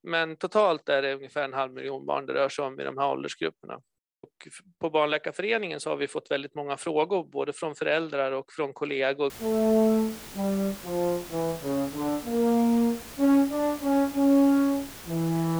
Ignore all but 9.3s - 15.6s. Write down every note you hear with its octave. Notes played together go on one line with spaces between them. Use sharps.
A3
G3
F3
E3
C#3
D3
A#3
C#4
D4
C#4
C#4
E3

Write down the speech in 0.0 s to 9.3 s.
Men totalt är det ungefär en halv miljon barn det rör sig om i de här åldersgrupperna. Och på Barnläkarföreningen så har vi fått väldigt många frågor, både från föräldrar och från kollegor